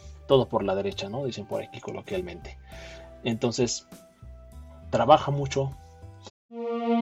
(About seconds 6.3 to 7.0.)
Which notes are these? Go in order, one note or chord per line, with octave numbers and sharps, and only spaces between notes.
A#3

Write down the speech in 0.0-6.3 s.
todo por la derecha, ¿no? Dicen por aquí coloquialmente. Entonces, trabaja mucho,